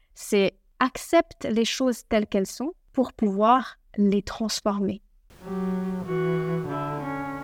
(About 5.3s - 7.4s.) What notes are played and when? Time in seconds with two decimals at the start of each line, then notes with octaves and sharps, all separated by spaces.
5.43 F#3 G4
6.06 E3 F#4
6.68 D3 E4
7.01 C#4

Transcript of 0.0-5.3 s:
c'est accepte les choses telles qu'elles sont pour pouvoir les transformer